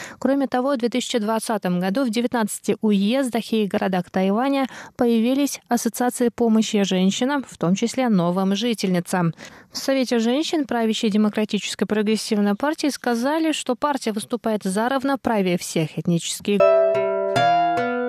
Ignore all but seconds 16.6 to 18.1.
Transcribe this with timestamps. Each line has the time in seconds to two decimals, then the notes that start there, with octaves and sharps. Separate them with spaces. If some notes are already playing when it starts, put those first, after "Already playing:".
Already playing: G3 E5
16.95 G3
17.36 E3 F5
17.77 B3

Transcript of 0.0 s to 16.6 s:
Кроме того, в 2020 году в 19 уездах и городах Тайваня появились ассоциации помощи женщинам, в том числе новым жительницам. В Совете женщин правящей Демократической прогрессивной партии сказали, что партия выступает за равноправие всех этнических